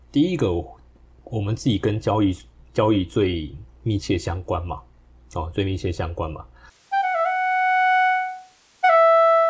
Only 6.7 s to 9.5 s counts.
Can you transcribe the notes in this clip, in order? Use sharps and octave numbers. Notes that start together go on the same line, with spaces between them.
G5
F#5
E5
F#5
F#5
E5